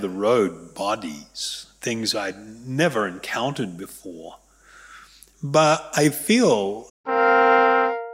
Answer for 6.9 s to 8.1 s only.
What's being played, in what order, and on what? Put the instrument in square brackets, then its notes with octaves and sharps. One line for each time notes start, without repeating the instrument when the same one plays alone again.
[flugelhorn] C4 [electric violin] A#4 F5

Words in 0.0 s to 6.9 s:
the road, bodies, things I'd never encountered before. But I feel